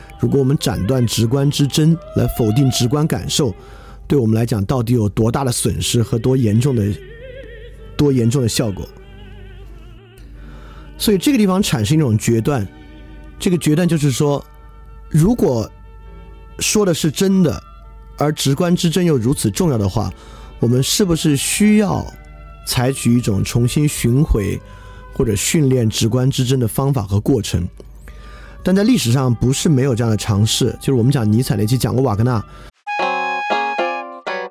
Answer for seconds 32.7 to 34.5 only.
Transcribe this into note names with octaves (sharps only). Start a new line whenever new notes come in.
G#5
F#3 C4
A#3 C#4 G#4
C4 F4 D5
F#3 G3 B4 C#5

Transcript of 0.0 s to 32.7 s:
如果我们斩断直观之争来否定直观感受，对我们来讲到底有多大的损失和多严重的、多严重的效果？所以这个地方产生一种决断，这个决断就是说，如果说的是真的，而直观之争又如此重要的话，我们是不是需要采取一种重新寻回或者训练直观之争的方法和过程？但在历史上不是没有这样的尝试，就是我们讲尼采那期讲过瓦格纳，